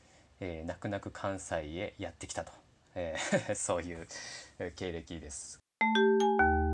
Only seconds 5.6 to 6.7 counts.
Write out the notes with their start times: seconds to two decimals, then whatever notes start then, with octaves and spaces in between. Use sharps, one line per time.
5.81 A3
5.95 G4
6.20 G#5
6.39 D#2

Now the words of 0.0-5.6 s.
えー泣く泣く関西へやってきたと、えー そういう経歴です。